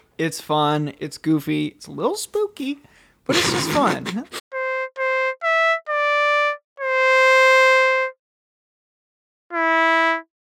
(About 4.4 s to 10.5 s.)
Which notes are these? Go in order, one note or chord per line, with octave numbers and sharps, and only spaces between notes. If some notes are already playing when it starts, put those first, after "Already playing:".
C5
C5
E5
D5
C5
E4